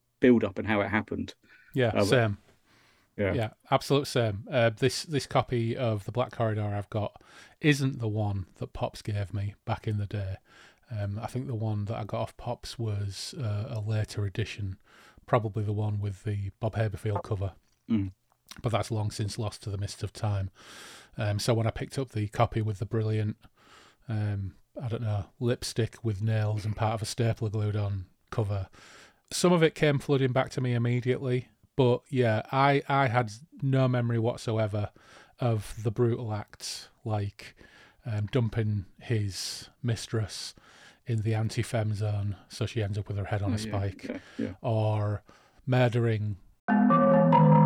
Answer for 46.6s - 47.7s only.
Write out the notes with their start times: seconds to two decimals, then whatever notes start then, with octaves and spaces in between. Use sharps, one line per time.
46.68 G#3 B3
46.90 E3
47.12 G#3 B3
47.32 D#3 A#5